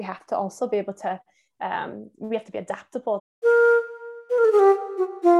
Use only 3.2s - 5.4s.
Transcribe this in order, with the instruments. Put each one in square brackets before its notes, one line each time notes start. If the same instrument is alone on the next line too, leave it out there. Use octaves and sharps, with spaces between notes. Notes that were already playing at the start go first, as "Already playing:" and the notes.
[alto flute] A#4
B4
A#4
A4
G#4
G4
F#4
F4